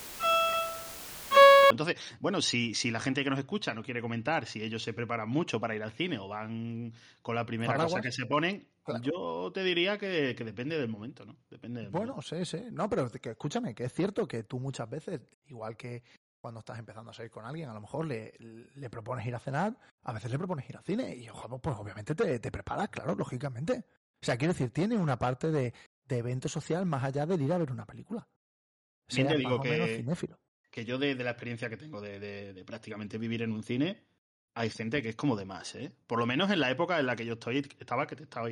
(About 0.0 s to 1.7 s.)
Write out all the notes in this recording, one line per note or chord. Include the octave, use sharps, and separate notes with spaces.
E5
C#5